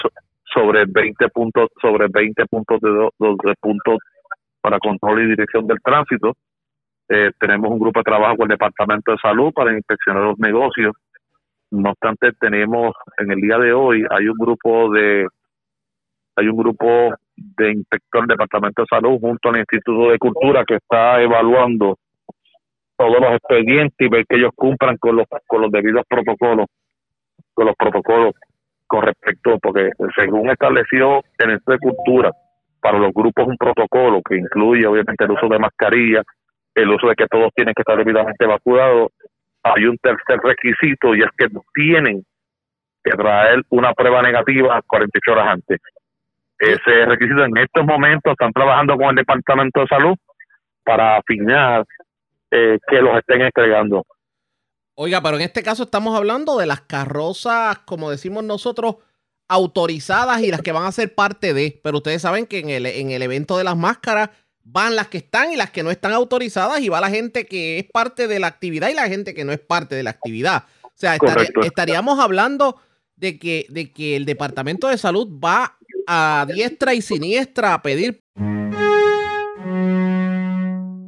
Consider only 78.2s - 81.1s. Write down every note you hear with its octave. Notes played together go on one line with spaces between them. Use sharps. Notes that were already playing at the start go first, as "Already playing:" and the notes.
G#2
G#4
F#3